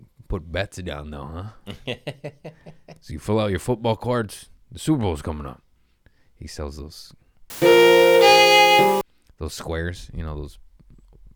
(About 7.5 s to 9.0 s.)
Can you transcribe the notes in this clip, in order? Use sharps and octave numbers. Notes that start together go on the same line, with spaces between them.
F3 A#4
G#4
G3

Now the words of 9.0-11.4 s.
those squares, you know, those